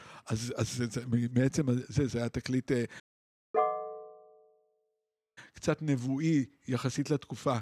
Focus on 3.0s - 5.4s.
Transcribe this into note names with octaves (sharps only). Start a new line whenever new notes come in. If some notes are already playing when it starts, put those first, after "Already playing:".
A4 B4 D#5 F#5 C6 D6